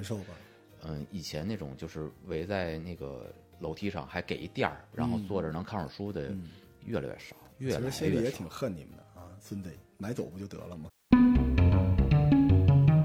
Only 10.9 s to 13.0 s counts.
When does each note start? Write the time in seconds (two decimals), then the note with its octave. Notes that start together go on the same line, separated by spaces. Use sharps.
11.12 B3
11.35 C2
11.58 F2
11.72 F#2
11.98 C2
12.11 D3
12.32 C#4
12.49 F#2
12.68 C#3
12.88 D#3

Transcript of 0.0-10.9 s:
受吧？嗯，以前那种就是围在那个楼梯上还给一垫儿，然后坐着能看会儿书的，越来越少，越来其实心里越少也挺。恨你们的啊，孙子，买走不就得了吗？